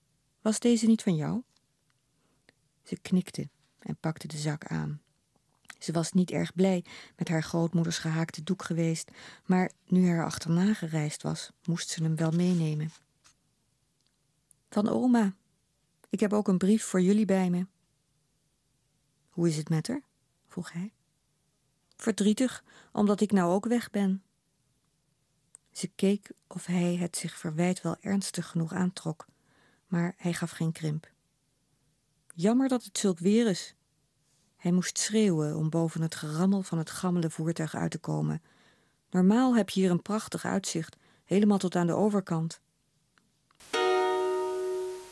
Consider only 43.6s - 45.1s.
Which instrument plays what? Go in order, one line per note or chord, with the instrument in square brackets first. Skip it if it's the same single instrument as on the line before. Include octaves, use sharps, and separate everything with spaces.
[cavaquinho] D#4 A#4 F#5 [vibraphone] F#4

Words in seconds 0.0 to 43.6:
Was deze niet van jou? Ze knikte en pakte de zak aan. Ze was niet erg blij met haar grootmoeders gehaakte doek geweest, maar nu er achterna gereisd was, moest ze hem wel meenemen. Van oma. Ik heb ook een brief voor jullie bij me. Hoe is het met haar? vroeg hij. Verdrietig, omdat ik nou ook weg ben. Ze keek of hij het zich verwijt wel ernstig genoeg aantrok, maar hij gaf geen krimp. Jammer dat het zulk weer is. Hij moest schreeuwen om boven het gerammel van het gammele voertuig uit te komen. Normaal heb je hier een prachtig uitzicht, helemaal tot aan de overkant.